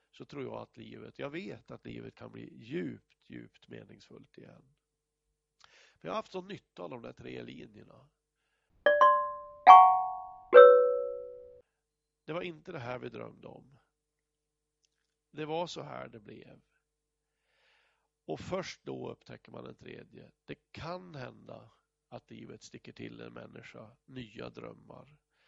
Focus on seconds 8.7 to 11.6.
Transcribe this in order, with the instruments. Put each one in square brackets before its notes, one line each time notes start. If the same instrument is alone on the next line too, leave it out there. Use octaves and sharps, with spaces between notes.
[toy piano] D5
D5 C6
F5 F#5 G#5 A#5 C#6
F#4 B4 C#5 E6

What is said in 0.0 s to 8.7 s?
så tror jag att livet, jag vet att livet kan bli djupt, djupt meningsfullt igen. För jag har haft så nytta av de där tre linjerna.